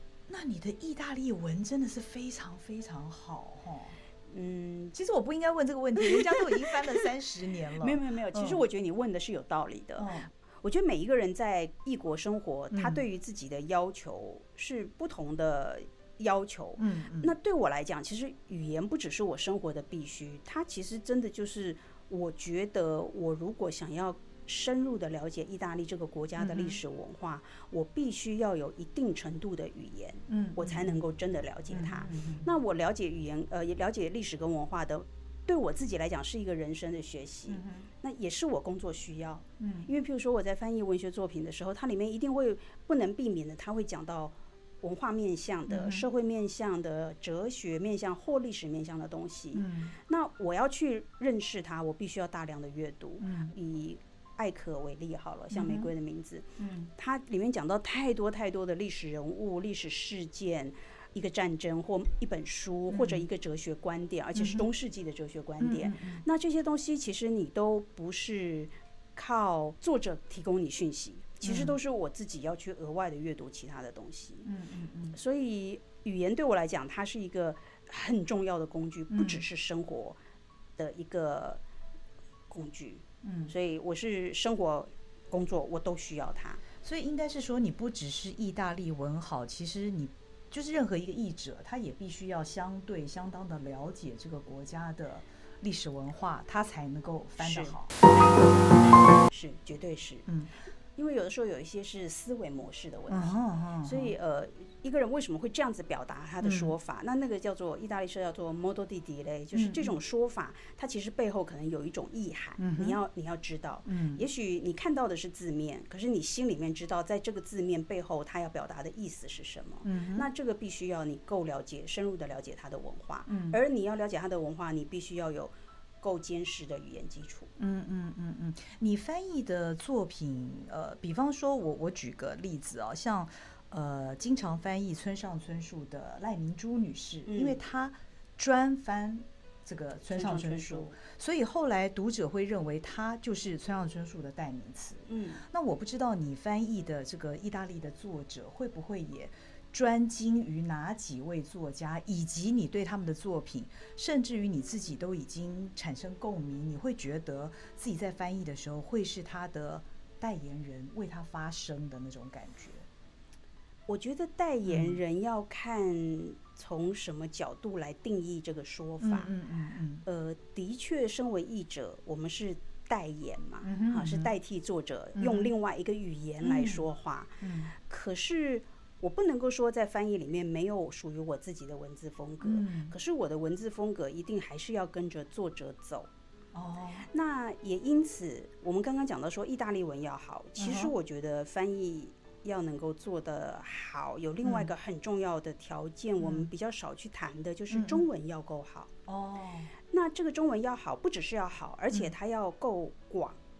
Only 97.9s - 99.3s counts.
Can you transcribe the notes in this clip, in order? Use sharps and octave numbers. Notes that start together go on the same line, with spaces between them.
G2 F3 A#5
D#6
G2 F3
A#2 F3
C6
A#2 F3 C#6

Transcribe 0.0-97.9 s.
那你的意大利文真的是非常非常好哈。嗯，其实我不应该问这个问题，人家都已经翻了三十年了。没有没有没有，其实我觉得你问的是有道理的。我觉得每一个人在异国生活，他对于自己的要求是不同的要求。嗯，那对我来讲，其实语言不只是我生活的必须，它其实真的就是我觉得，我如果想要深入的了解意大利这个国家的历史文化，我必须要有一定程度的语言，嗯，我才能够真的了解它。那我了解语言，呃，也了解历史跟文化的。对我自己来讲是一个人生的学习，那也是我工作需要。嗯，因为譬如说我在翻译文学作品的时候，它里面一定会不能避免的，它会讲到文化面向的、社会面向的、哲学面向或历史面向的东西。嗯，那我要去认识它，我必须要大量的阅读。嗯，以艾可为例好了，像《玫瑰的名字》，嗯，它里面讲到太多太多的历史人物、历史事件，一个战争或一本书或者一个哲学观点，而且是中世纪的哲学观点。那这些东西其实你都不是靠作者提供你讯息，其实都是我自己要去额外的阅读其他的东西。嗯嗯嗯。所以语言对我来讲，它是一个很重要的工具，不只是生活的一个工具。嗯，所以我是生活、工作我都需要它。所以应该是说，你不只是意大利文好，其实你就是任何一个译者，他也必须要相对相当的了解这个国家的历史文化，他才能够翻得好。